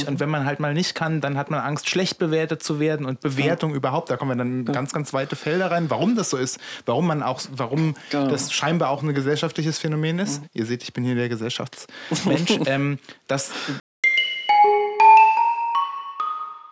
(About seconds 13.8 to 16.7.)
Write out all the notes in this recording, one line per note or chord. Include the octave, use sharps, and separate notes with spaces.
C7
F#7
G#5
G#4
A5
E7
A#5
C#6
D#6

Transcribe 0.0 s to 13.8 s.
Mhm. Und wenn man halt mal nicht kann, dann hat man Angst, schlecht bewertet zu werden und Bewertung ja. überhaupt. Da kommen wir dann ganz, ganz weite Felder rein, warum das so ist, warum man auch, warum genau. das scheinbar auch ein gesellschaftliches Phänomen ist. Mhm. Ihr seht, ich bin hier der Gesellschaftsmensch, ähm, dass